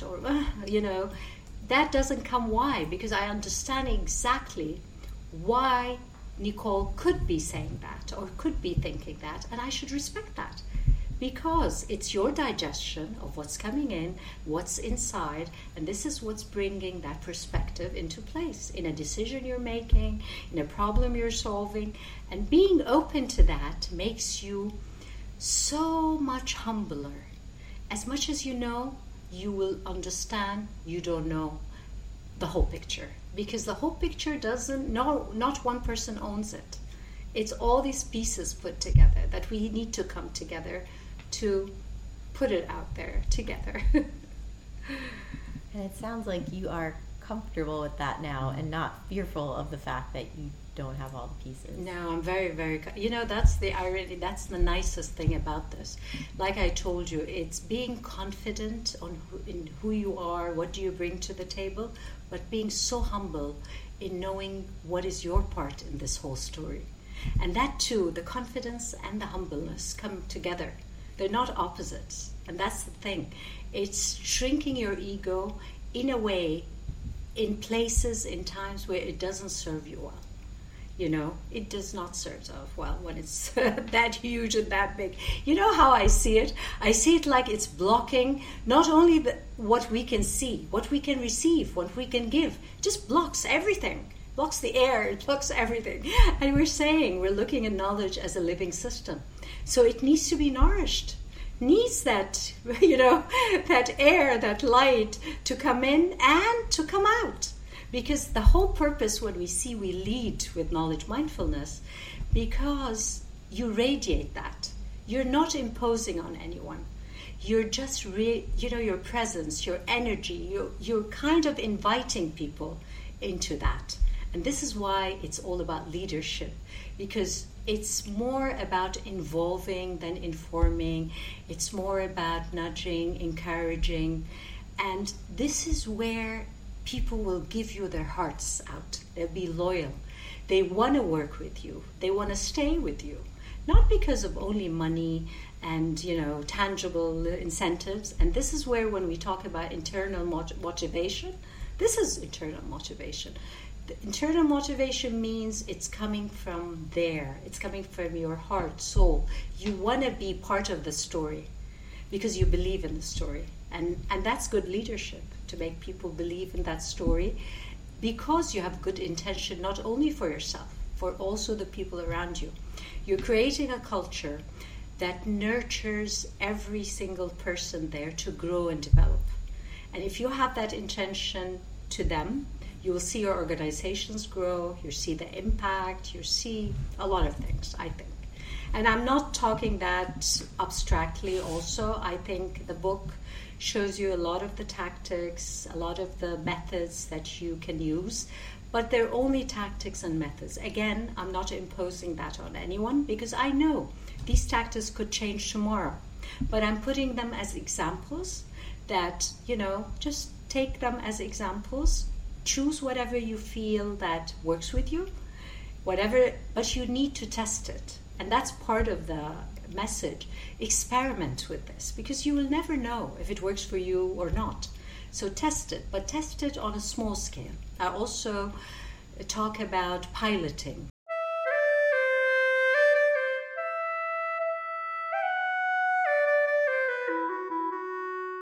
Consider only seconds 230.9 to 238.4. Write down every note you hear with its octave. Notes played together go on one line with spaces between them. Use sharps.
E5
C5
D5
C5
D5
D5
C5
E5
E5
G5
F#5
D5
D5
D5
C5
B4
E4
F#4
E4
F#4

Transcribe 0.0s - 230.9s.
or you know. That doesn't come why because i understand exactly why nicole could be saying that or could be thinking that and i should respect that because it's your digestion of what's coming in, what's inside, and this is what's bringing that perspective into place in a decision you're making, in a problem you're solving. And being open to that makes you so much humbler. As much as you know, you will understand you don't know the whole picture because the whole picture doesn't no not one person owns it it's all these pieces put together that we need to come together to put it out there together. and it sounds like you are comfortable with that now and not fearful of the fact that you don't have all the pieces. No, I'm very, very. You know, that's the irony. That's the nicest thing about this. Like I told you, it's being confident on who, in who you are, what do you bring to the table, but being so humble in knowing what is your part in this whole story. And that too, the confidence and the humbleness come together they're not opposites. And that's the thing. It's shrinking your ego in a way, in places, in times where it doesn't serve you well. You know, it does not serve us well when it's that huge and that big. You know how I see it? I see it like it's blocking not only the, what we can see, what we can receive, what we can give, just blocks everything blocks the air, it blocks everything. And we're saying we're looking at knowledge as a living system. So it needs to be nourished. Needs that, you know, that air, that light to come in and to come out. Because the whole purpose when we see we lead with knowledge mindfulness, because you radiate that. You're not imposing on anyone. You're just, re- you know, your presence, your energy, you're, you're kind of inviting people into that. And this is why it's all about leadership, because it's more about involving than informing. It's more about nudging, encouraging. And this is where people will give you their hearts out. They'll be loyal. They want to work with you. They want to stay with you. Not because of only money and you know tangible incentives and this is where when we talk about internal motivation this is internal motivation The internal motivation means it's coming from there. It's coming from your heart, soul. You want to be part of the story because you believe in the story. And, and that's good leadership to make people believe in that story because you have good intention not only for yourself, for also the people around you. You're creating a culture that nurtures every single person there to grow and develop. And if you have that intention to them, you will see your organizations grow, you see the impact, you see a lot of things, I think. And I'm not talking that abstractly, also. I think the book shows you a lot of the tactics, a lot of the methods that you can use, but they're only tactics and methods. Again, I'm not imposing that on anyone because I know these tactics could change tomorrow. But I'm putting them as examples that, you know, just take them as examples. Choose whatever you feel that works with you, whatever, but you need to test it. And that's part of the message. Experiment with this because you will never know if it works for you or not. So test it, but test it on a small scale. I also talk about piloting.